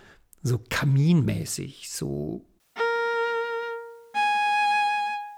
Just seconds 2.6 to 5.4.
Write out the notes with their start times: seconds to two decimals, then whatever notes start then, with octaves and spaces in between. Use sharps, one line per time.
2.77 A#4
4.15 G#5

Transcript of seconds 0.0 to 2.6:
so kaminmäßig, so